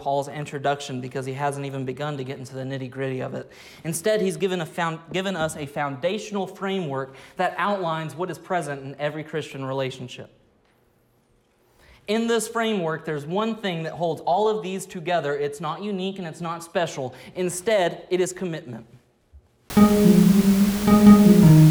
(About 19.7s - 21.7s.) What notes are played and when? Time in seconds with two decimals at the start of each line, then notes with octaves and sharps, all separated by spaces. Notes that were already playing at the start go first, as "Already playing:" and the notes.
19.77 G#3
20.05 F3
20.25 G#3
20.32 G3
20.60 G#3
20.87 G#3
21.07 G#3
21.25 F3
21.43 D#3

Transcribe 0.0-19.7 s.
Paul's introduction because he hasn't even begun to get into the nitty gritty of it. Instead, he's given, a found, given us a foundational framework that outlines what is present in every Christian relationship. In this framework, there's one thing that holds all of these together. It's not unique and it's not special. Instead, it is commitment.